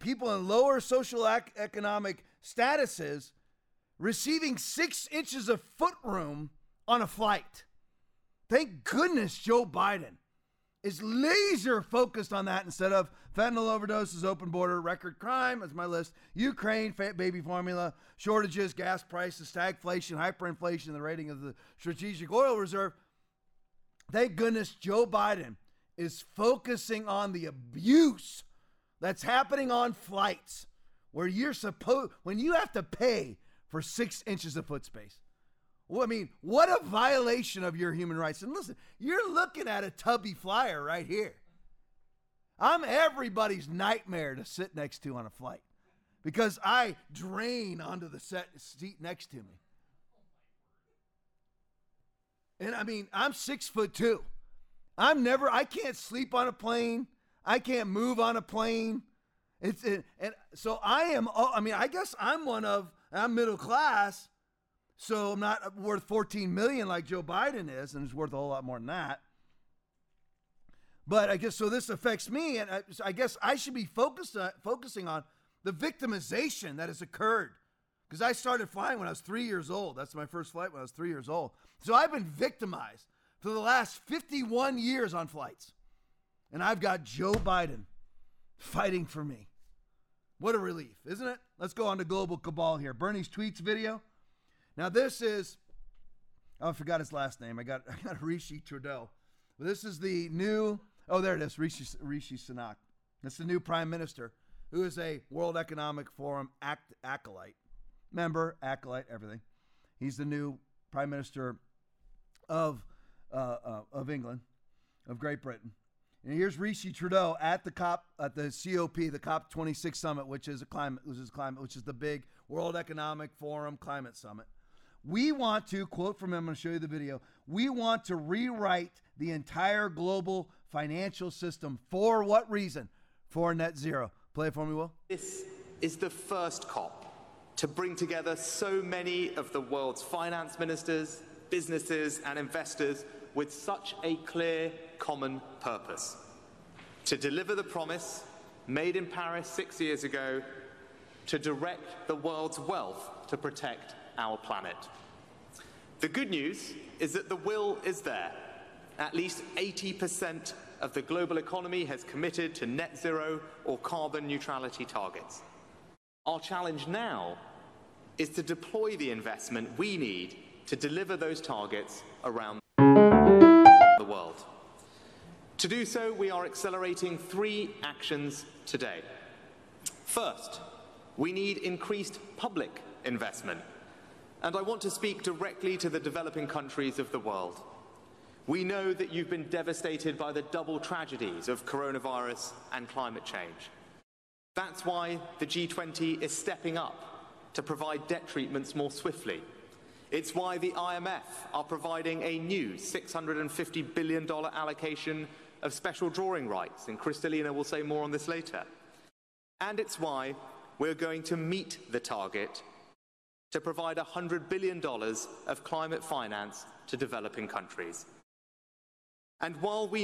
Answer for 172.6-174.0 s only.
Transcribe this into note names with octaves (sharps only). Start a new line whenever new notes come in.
C#3
G#3
D2
G3
E4
G5
F5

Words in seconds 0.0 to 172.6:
people in lower social economic statuses receiving six inches of foot room on a flight. Thank goodness Joe Biden is laser focused on that instead of fentanyl overdoses, open border, record crime, that's my list, Ukraine, baby formula, shortages, gas prices, stagflation, hyperinflation, the rating of the Strategic Oil Reserve. Thank goodness Joe Biden is focusing on the abuse that's happening on flights where you're supposed when you have to pay for six inches of foot space. Well, I mean, what a violation of your human rights. And listen, you're looking at a tubby flyer right here. I'm everybody's nightmare to sit next to on a flight because I drain onto the set seat next to me. And I mean, I'm six foot two. I'm never, I can't sleep on a plane. I can't move on a plane. It's, and, and so I am, uh, I mean, I guess I'm one of, I'm middle class. So I'm not worth 14 million like Joe Biden is, and it's worth a whole lot more than that. But I guess so. This affects me, and I, I guess I should be focused on, focusing on the victimization that has occurred. Because I started flying when I was three years old. That's my first flight when I was three years old. So I've been victimized for the last 51 years on flights. And I've got Joe Biden fighting for me. What a relief, isn't it? Let's go on to Global Cabal here. Bernie's tweets video. Now, this is, oh, I forgot his last name. I got, I got Rishi Trudeau. This is the new, oh, there it is, Rishi, Rishi Sunak. That's the new prime minister who is a World Economic Forum act, acolyte, member, acolyte, everything. He's the new prime minister of uh, uh, of England, of Great Britain. And here's Rishi Trudeau at the COP at the COP, the COP 26 summit, which is a climate, which is climate, which is the big World Economic Forum climate summit. We want to quote from him. I'm going to show you the video. We want to rewrite the entire global financial system for what reason? For net zero. Play it for me, Will. This is the first COP to bring together so many of the world's finance ministers, businesses, and investors with such a clear common purpose to deliver the promise made in Paris six years ago to direct the world's wealth to protect our planet. The good news is that the will is there. At least 80% of the global economy has committed to net zero or carbon neutrality targets. Our challenge now is to deploy the investment we need to deliver those targets around